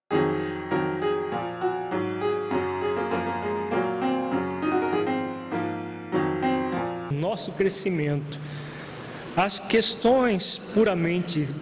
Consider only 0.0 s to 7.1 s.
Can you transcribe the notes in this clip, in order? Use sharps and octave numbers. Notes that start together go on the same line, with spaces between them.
F2 D#3 F#3 G#4
F2 D#3 F#3 A#4
G#4
A#2 F3
F#4
G#2 F#3
G#4
F#2 C#3 F#3
G#4
A#3
F#2 F3 A#3
A#3
G#3
A#2 F#3 A#3
C4
F#2 C#3 F#3
D#4
F#4
A#4
G#2 F3 G#4
C4
G#2 F3 A#3
F2 D#3 F#3
C4
A#2 F3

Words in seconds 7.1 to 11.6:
nosso crescimento. As questões puramente